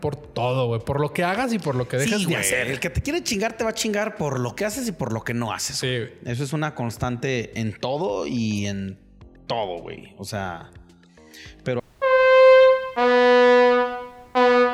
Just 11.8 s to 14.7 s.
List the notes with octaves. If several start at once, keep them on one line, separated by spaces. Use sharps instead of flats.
C5
B3
B3